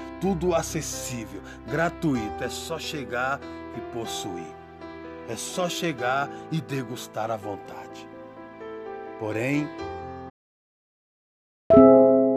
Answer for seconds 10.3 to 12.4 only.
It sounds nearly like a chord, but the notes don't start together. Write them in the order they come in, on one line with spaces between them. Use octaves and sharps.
E5 G#4 C4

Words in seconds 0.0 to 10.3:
tudo acessível, gratuito. É só chegar e possuir. É só chegar e degustar à vontade. Porém,